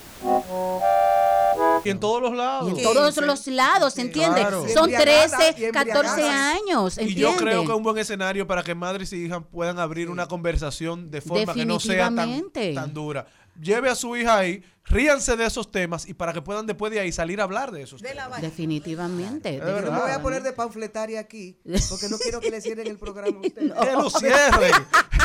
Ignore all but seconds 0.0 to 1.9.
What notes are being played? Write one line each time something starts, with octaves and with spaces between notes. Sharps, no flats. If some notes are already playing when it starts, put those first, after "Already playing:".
G#3 B3 C4 F#4
F#3
D5 F5 G5
E4 G#4 B4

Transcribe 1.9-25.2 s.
Y en todos los lados. Y en todos los lados, ¿entiendes? Claro. Son Embriagada 13, y 14 Y yo creo que es un buen escenario para que madres y hijas puedan abrir una conversación de forma que no sea tan, dura. Lleve a su hija ahí, ríanse de esos temas y para que puedan después de ahí salir a hablar de esos temas. Definitivamente. Yo no me voy a poner de panfletaria aquí, porque no quiero que le cierren el programa a ustedes. Que lo cierren.